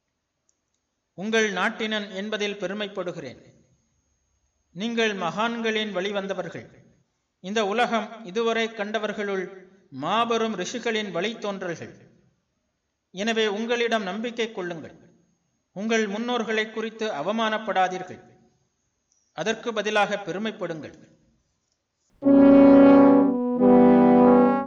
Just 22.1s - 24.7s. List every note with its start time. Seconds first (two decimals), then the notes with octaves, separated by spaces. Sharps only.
22.23 B2 G3 B3 C#4
23.24 B3
23.58 G2 E3 G3 B3
24.24 C#4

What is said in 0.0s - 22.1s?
உங்கள் நாட்டினன் என்பதில் பெருமைப்படுகிறேன். நீங்கள் மகான்களின் வழிவந்தவர்கள். இந்த உலகம் இதுவரை கண்டவர்களுள் மாபெரும் ரிஷிகளின் வழித்தோன்றல்கள். எனவே உங்களிடம் நம்பிக்கை கொள்ளுங்கள். உங்கள் முன்னோர்களை குறித்து அவமானப்படாதீர்கள். அதற்கு பதிலாக பெருமைப்படுங்கள்.